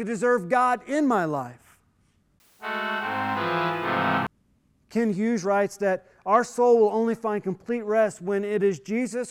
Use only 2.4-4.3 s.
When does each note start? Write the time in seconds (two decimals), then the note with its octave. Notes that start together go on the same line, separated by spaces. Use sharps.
2.62 G#3 A3 F#4
3.01 G#2 C4
3.35 E3 F3 G#4 B4
3.81 G#2 C3 E3 F3 A3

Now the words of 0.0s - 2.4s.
to deserve God in my life.